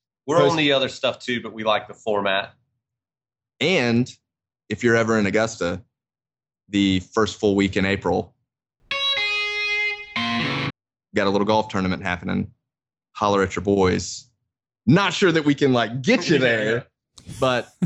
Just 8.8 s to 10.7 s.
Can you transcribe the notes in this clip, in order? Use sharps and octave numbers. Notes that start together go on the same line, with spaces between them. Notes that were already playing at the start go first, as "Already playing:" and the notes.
C#5
G#4
A#3 C6
C#3 E3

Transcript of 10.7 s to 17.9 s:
got a little golf tournament happening. Holler at your boys. Not sure that we can like get you there, but